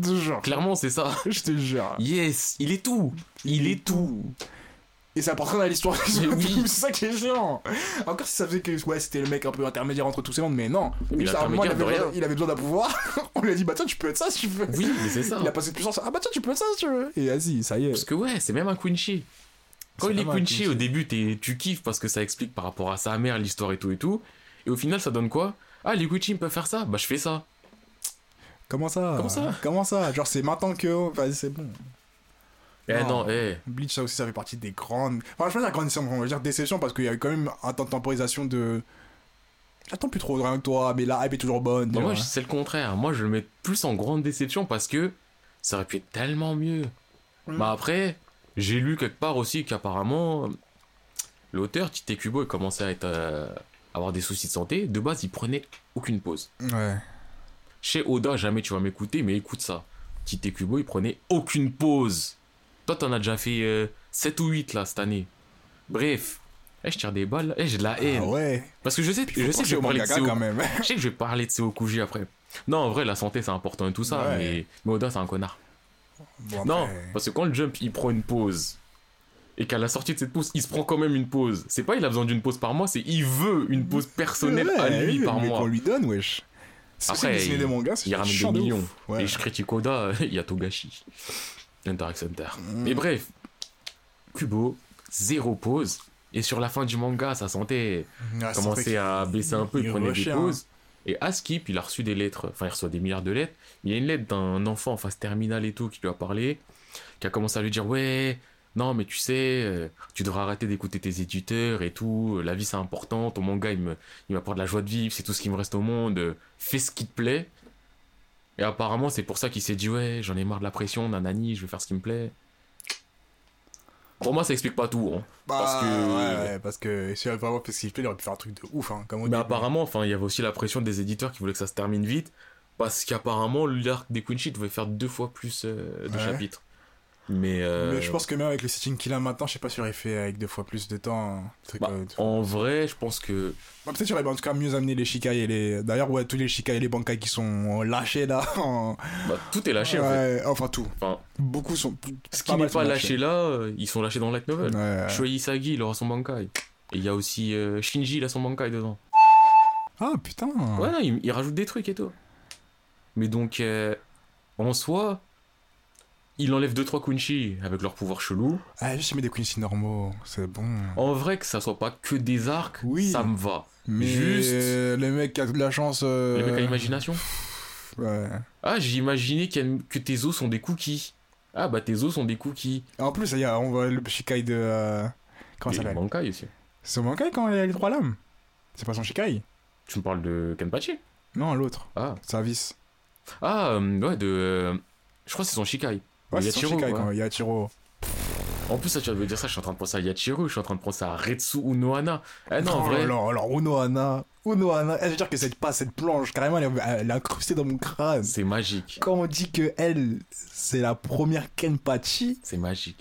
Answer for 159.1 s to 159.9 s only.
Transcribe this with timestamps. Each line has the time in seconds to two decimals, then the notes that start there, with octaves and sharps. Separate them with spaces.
159.15 A5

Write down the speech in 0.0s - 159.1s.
genre, Clairement, c'est ça. je te jure. Yes, il est tout. Il est tout. Et ça apporte rien à l'histoire. Oui. c'est ça qui est chiant. Encore si ça faisait que ouais, c'était le mec un peu intermédiaire entre tous ces mondes, mais non. Mais ça, moment, avait besoin, il avait besoin d'un pouvoir. On lui a dit, bah tiens, tu peux être ça si tu veux. Oui, mais c'est ça. Il a passé de puissance. Ah bah tiens, tu peux être ça si tu veux. Et vas-y, ça y est. Parce que ouais, c'est même un Quincy. Quand il est Quincy, Quincy. au début, t'es- tu kiffes parce que ça explique par rapport à sa mère, l'histoire et tout et tout. Et au final, ça donne quoi? Ah, les Quincy peuvent faire ça? Bah, je fais ça. Comment ça? Comment ça? Comment ça? Genre, c'est maintenant que. Vas-y, c'est bon. Eh Non. non, eh. Bleach, ça aussi, ça fait partie des grandes. Enfin, je pas dire grande déception, on va dire déception parce qu'il y a eu quand même un temps de temporisation de. J'attends plus trop de rien que toi, mais la hype est toujours bonne. Bah, tu moi, c'est le contraire. Moi, je le mets plus en grande déception parce que ça aurait pu être tellement mieux. Mm. Bah, après, j'ai lu quelque part aussi qu'apparemment, l'auteur, Tite Kubo, il commençait à être, euh, avoir des soucis de santé. De base, il prenait aucune pause. Ouais. Chez Oda, jamais tu vas m'écouter, mais écoute ça. Tite Kubo, il prenait aucune pause. Toi, t'en as déjà fait euh, 7 ou 8 là cette année. Bref. Eh, je tire des balles. Eh, j'ai de la haine. Ah ouais. Parce que je sais, je sais que je vais parler de Seo- quand même. je sais que je vais parler de Seokuji après. Non, en vrai, la santé c'est important et tout ça, Ouais. mais, mais Oda c'est un connard. Bon, Non, parce que quand le jump il prend une pause et qu'à la sortie de cette pause il se prend quand même une pause, c'est pas il a besoin d'une pause par mois, c'est il veut une pause personnelle à lui oui, par mais mois. qu'on lui donne, wesh. Après, il- des mangas, Il ramène des de millions. Ouais. Et je critique Oda, il y a Togashi. Interact Center. Mm. Mais bref, Kubo, zéro pause. Et sur la fin du manga, sa santé Ah, ça commençait à baisser un peu, il, il prenait des hein. Et à Skip, il a reçu des lettres, enfin il reçoit des milliards de lettres. Il y a une lettre d'un enfant en phase terminale et tout qui lui a parlé, qui a commencé à lui dire ouais, non mais tu sais, euh, tu devrais arrêter d'écouter tes éditeurs et tout. La vie c'est important, ton manga il me, il m'apporte de la joie de vivre, c'est tout ce qui me reste au monde. euh, Fais ce qui te plaît. Et apparemment c'est pour ça qu'il s'est dit ouais, j'en ai marre de la pression, nanani, je vais faire ce qui me plaît. Pour moi ça explique pas tout. Hein. Bah, parce que- Ouais, ouais, parce que si elle avait vraiment fait ce qu'il plaît, il aurait pu faire un truc de ouf, hein, comme on Mais dit. apparemment, enfin, il y avait aussi la pression des éditeurs qui voulaient que ça se termine vite, parce qu'apparemment, l'arc des Quincy devait faire deux fois plus euh, de Ouais. chapitres. Mais, euh, Mais je pense que même avec le setting qu'il a maintenant, je sais pas si il aurait fait avec deux fois plus de temps. truc, bah, euh, en vrai, je pense que Bah, peut-être qu'il aurait en tout cas mieux amené les Shikai et les. D'ailleurs, ouais, tous les Shikai et les Bankai qui sont lâchés là. en- bah, tout est lâché en fait. Ouais, Enfin, tout. Enfin, Beaucoup sont. ce qui n'est pas lâché là, euh, ils sont lâchés dans le light novel. Ouais. Shuei Isagi, il aura son Bankai. Et il y a aussi euh, Shinji, il a son Bankai dedans.